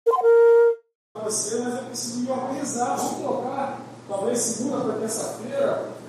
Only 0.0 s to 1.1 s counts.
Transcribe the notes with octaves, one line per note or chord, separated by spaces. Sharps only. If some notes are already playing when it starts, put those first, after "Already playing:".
A#4
C6
F#5
A#4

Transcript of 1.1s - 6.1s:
você, mas eu preciso me organizar. Vamos colocar talvez segunda para terça-feira,